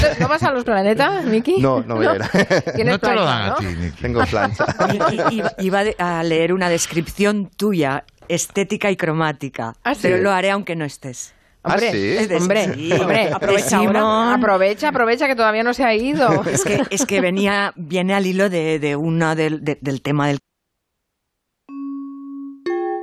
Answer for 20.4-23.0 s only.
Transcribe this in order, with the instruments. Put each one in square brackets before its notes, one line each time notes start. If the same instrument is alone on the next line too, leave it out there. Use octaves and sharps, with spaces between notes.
[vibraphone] C#4
[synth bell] F4 [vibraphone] G#4 G5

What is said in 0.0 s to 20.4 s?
¿No vas a los planetas, Miki? No, no voy a ir. No te lo dan a ti, Miki. Tengo plancha. Iba a leer una descripción tuya, estética y cromática. ¿Ah, pero lo haré aunque no estés. Hombre, ¿Ah, hombre, hombre aprovecha, aprovecha, aprovecha que todavía no se ha ido. Es que, es que venía, viene al hilo de, de uno del, del tema del